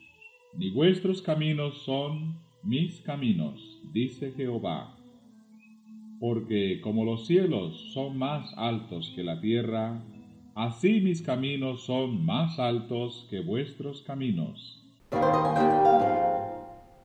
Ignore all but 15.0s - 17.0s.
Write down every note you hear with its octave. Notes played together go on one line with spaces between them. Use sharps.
D#2 D#3 G3 A#3 D5
C5
D#5
G#5
D#2 D#3 G3 A#3 G5
G5
F5
G#2 F3 C4